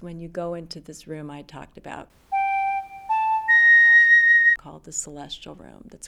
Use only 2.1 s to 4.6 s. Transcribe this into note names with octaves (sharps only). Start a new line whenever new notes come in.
G5
A5
A#6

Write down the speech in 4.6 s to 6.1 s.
called the celestial room. That's